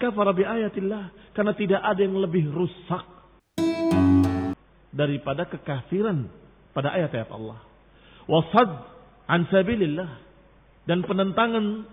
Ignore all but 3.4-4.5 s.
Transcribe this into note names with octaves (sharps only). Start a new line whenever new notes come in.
E4
F#2
A2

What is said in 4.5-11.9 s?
daripada kekafiran pada ayat-ayat Allah. Wasad an sabilillah dan penentangan